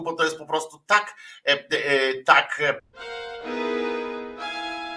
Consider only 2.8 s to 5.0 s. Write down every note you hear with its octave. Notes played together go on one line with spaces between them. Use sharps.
A#4 C5 F5 F#5
B3 D#4 E4 G#4 A#4 B4
E4 F5 G#5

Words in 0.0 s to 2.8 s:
bo to jest po prostu tak, tak